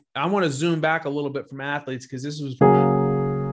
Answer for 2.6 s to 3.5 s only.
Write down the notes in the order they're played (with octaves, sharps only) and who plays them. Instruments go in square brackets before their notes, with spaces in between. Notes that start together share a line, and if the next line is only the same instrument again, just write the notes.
[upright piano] C#3 F#3 A#3 G#4